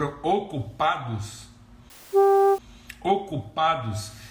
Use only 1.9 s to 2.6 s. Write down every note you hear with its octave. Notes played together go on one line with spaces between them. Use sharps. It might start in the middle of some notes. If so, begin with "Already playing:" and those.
G4